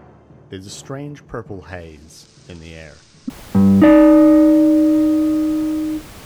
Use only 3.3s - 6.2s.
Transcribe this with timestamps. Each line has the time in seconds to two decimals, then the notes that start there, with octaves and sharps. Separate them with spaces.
3.55 G2
3.82 D#4 D5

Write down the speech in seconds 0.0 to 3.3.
there's a strange purple haze in the air,